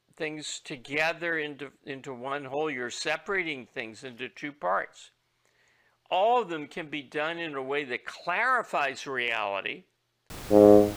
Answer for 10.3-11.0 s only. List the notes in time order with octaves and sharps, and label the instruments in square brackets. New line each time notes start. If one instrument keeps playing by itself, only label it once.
[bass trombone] G#2